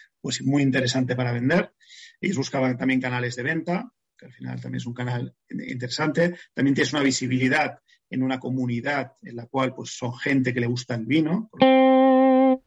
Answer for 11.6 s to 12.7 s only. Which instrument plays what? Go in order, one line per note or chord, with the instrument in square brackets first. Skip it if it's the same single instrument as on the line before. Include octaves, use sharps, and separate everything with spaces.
[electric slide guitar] C4